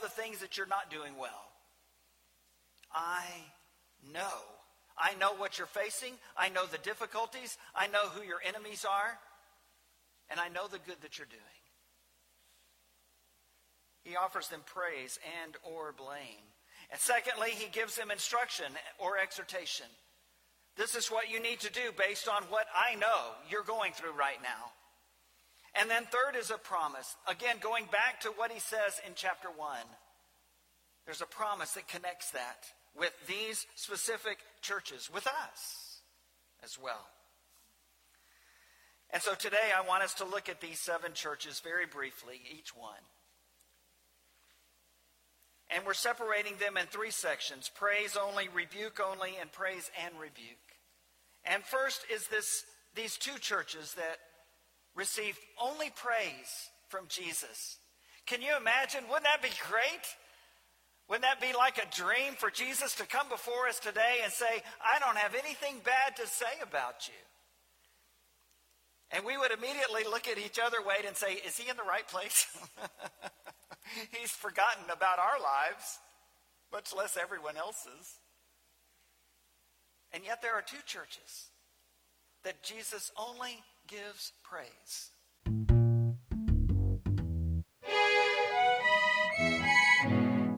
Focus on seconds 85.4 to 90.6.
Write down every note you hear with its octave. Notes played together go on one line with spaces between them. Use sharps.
A2
A#2
A3
D1
F#1
G1
E2
G#4 B4 D5
B4 F#5
D#5 B5
E2 E5 C#7
G#5 B5 B6 C#7
G#2 B2 E3 C#4